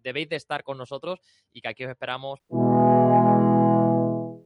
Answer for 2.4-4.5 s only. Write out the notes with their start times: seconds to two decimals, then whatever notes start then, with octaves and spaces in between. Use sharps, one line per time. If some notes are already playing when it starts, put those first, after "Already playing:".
2.52 B2 E3 G#3